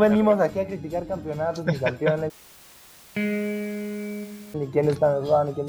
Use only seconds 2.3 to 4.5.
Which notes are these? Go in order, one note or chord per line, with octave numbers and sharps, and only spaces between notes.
G#3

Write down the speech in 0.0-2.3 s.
venimos aquí a criticar campeonatos, ni campeones,